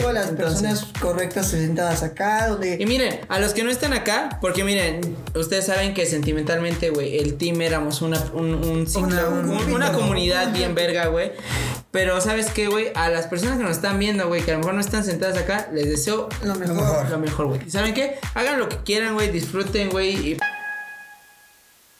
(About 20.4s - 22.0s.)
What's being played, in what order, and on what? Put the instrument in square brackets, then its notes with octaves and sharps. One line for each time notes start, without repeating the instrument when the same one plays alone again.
[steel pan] G#5